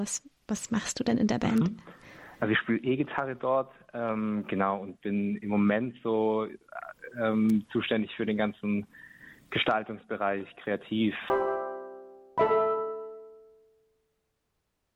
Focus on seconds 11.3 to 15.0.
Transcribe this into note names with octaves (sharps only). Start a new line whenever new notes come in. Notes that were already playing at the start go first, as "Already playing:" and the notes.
Already playing: G4 C5 E5 B5
A4 E5 B5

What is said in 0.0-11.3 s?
Was, was machst du denn in der Band? Mhm. Also ich spiele E-Gitarre dort, ähm, genau, und bin im Moment so ähm, zuständig für den ganzen Gestaltungsbereich, kreativ.